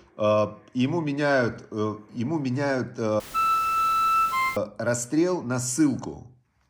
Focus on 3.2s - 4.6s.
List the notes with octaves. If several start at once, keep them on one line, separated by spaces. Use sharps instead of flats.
E6
C6